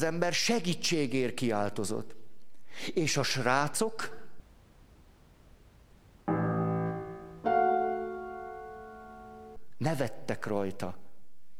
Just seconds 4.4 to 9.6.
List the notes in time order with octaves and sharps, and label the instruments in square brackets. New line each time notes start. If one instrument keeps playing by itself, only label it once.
[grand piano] A1
[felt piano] A3 F#4 F5 F#5